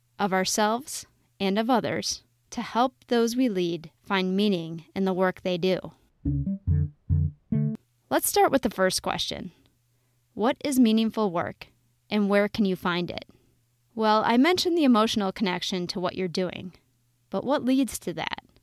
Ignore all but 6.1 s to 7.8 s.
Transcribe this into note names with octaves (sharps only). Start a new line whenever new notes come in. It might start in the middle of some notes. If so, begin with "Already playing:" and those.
C#2 C#3 D4
G3
F2 D3
F2 D3
D3 A3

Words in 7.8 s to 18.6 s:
Let's start with the first question What is meaningful work, and where can you find it? Well, I mentioned the emotional connection to what you're doing, but what leads to that?